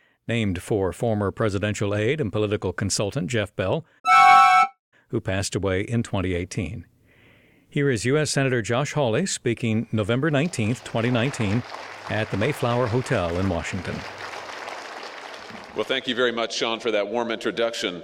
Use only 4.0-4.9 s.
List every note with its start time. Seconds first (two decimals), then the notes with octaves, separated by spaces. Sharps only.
4.05 E6
4.08 F#5
4.11 G5
4.14 C#6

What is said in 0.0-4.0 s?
named for former presidential aide and political consultant Jeff Bell,